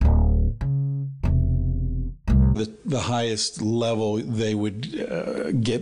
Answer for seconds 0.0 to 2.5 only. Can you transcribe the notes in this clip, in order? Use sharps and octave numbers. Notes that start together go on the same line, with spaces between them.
D1 D3
C#3
E1 C3
C2 A2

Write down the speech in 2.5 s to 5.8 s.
the the highest level they would uh, get